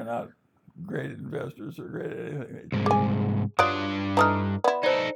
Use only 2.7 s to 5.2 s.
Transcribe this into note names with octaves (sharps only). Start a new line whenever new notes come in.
C2 G#2
G#4 G#5 D6
G2 F#3 D4 F4 D5 D#6 F#6 D7
E3 A3 D#4 A#5 D#6 F6
B3 E4 D5
D#4 A4 C5 D5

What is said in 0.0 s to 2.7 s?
not great investors or great at anything.